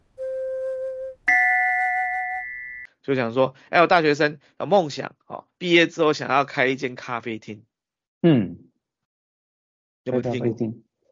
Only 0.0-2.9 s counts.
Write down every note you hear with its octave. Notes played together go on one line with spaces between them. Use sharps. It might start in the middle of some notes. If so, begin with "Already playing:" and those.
C5
F#5 A6 B6 C7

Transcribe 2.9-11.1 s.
就想说，哎，我大学生有梦想，哦，毕业之后想要开一间咖啡厅。嗯，有没有听过？